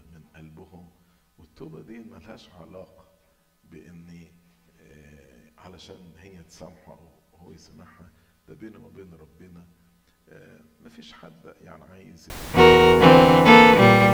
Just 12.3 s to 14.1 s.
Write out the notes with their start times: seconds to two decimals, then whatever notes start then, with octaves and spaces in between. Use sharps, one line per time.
12.54 E2 F#4 A#4
12.99 D3 E3 C4
13.45 A#3 A4 B4
13.76 A#2 G3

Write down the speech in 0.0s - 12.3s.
من قلبهم. والتوبة دي ملهاش علاقة بان آه، علشان هي تسامحه أو هو يسامحها ده بينه وبين ربنا آه، مفيش حد يعني عايز